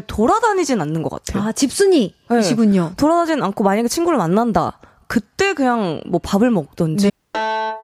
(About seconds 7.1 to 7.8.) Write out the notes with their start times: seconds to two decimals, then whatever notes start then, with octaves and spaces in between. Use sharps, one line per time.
7.35 A3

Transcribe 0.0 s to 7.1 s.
돌아다니진 않는 것 같아요. 아 집순이시군요. 네. 돌아다니진 않고 만약에 친구를 만난다. 그때 그냥 뭐 밥을 먹던지